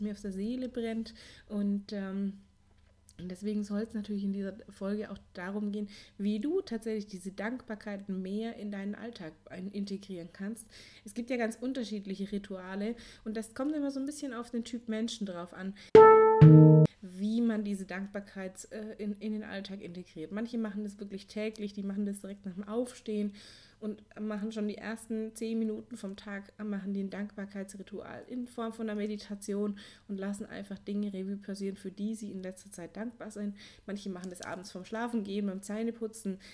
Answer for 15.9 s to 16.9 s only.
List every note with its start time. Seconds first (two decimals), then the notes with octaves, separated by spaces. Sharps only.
15.95 A4
16.42 D#3